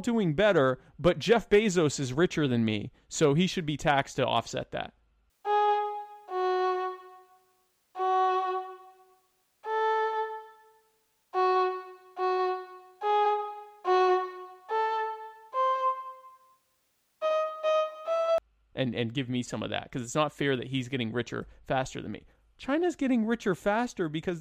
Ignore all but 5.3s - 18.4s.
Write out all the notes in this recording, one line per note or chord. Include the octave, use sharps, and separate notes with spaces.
G#4
F#4
F#4
A4
F#4
F#4
G#4
F#4
A4
C5
D#5
D#5
E5